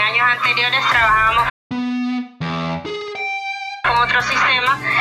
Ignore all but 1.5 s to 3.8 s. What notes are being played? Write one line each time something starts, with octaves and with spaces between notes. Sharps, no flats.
B3
E2
G#4
G5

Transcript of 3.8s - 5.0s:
con otro sistema